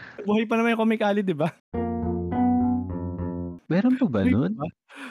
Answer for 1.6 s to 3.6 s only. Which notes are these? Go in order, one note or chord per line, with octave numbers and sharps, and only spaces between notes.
F2 A#3
F2
F#2 B3
F#2
F2
F2